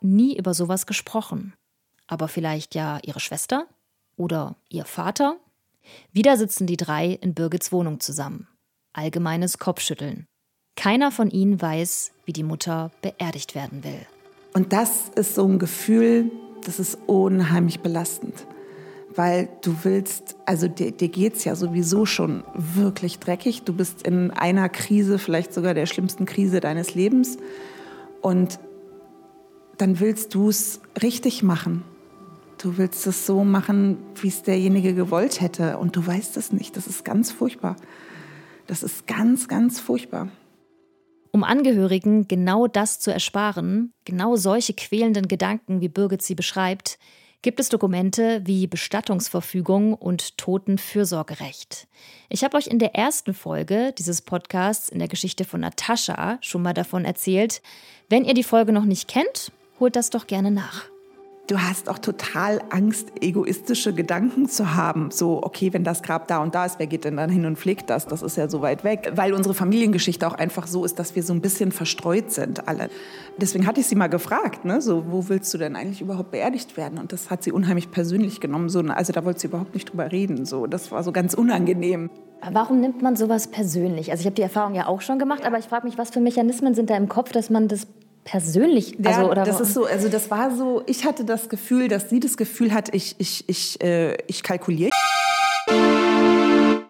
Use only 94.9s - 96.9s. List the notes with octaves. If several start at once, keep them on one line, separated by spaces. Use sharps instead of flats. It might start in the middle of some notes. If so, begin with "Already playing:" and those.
F5 G5 D#6 C#7 D7
A3 D4 F4 A4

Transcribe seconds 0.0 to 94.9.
nie über sowas gesprochen. Aber vielleicht ja ihre Schwester? Oder ihr Vater? Wieder sitzen die drei in Birgits Wohnung zusammen. Allgemeines Kopfschütteln. Keiner von ihnen weiß, wie die Mutter beerdigt werden will. Und das ist so ein Gefühl, das ist unheimlich belastend. Weil du willst, also dir, dir geht es ja sowieso schon wirklich dreckig. Du bist in einer Krise, vielleicht sogar der schlimmsten Krise deines Lebens. Und dann willst du es richtig machen. Du willst es so machen, wie es derjenige gewollt hätte. Und du weißt es nicht. Das ist ganz furchtbar. Das ist ganz, ganz furchtbar. Um Angehörigen genau das zu ersparen, genau solche quälenden Gedanken, wie Birgit sie beschreibt, gibt es Dokumente wie Bestattungsverfügung und Totenfürsorgerecht. Ich habe euch in der ersten Folge dieses Podcasts in der Geschichte von Natascha schon mal davon erzählt. Wenn ihr die Folge noch nicht kennt, holt das doch gerne nach du hast auch total Angst, egoistische Gedanken zu haben. So, okay, wenn das Grab da und da ist, wer geht denn dann hin und pflegt das? Das ist ja so weit weg. Weil unsere Familiengeschichte auch einfach so ist, dass wir so ein bisschen verstreut sind, alle. Deswegen hatte ich sie mal gefragt, ne, so, wo willst du denn eigentlich überhaupt beerdigt werden? Und das hat sie unheimlich persönlich genommen. So, also da wollte sie überhaupt nicht drüber reden. So, das war so ganz unangenehm. Warum nimmt man sowas persönlich? Also ich habe die Erfahrung ja auch schon gemacht, aber ich frage mich, was für Mechanismen sind da im Kopf, dass man das persönlich? Also, ja, oder das ist so, also das war so, ich hatte das Gefühl, dass sie das Gefühl hat, ich, ich, ich, äh, ich kalkuliere